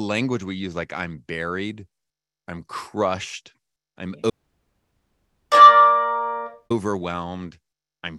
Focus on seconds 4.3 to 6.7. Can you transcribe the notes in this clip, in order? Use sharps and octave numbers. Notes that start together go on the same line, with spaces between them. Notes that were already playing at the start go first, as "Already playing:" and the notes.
A#3 C#4 A#4 D5